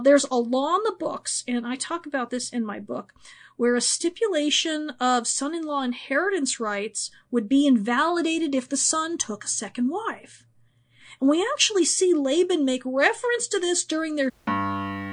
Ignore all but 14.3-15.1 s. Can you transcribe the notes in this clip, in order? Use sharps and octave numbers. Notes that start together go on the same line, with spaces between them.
G2